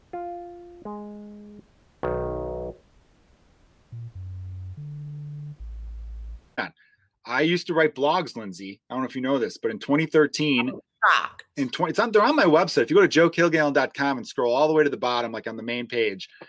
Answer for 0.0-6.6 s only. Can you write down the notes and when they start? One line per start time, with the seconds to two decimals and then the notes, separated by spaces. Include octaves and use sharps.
0.13 F4
0.85 G#3
2.03 B1 D#3
3.92 A#2
4.15 F#2
4.77 D3
5.60 A1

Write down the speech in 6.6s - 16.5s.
on. I used to write blogs, Lindsay. I don't know if you know this, but in 2013, in 20, it's on, they're on my website. If you go to joekilgallon.com and scroll all the way to the bottom, like on the main page,